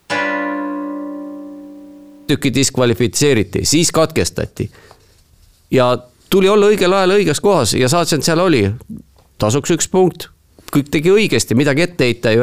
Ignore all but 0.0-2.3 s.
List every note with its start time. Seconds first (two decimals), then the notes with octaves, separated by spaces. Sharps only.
0.10 G3 C#4 D4 F4 B4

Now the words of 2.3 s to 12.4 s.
tükki diskvalifitseeriti, siis katkestati. ja tuli olla õigel ajal õiges kohas ja Sargent seal oli, tasuks üks punkt kõik tegi õigesti, midagi ette heita ju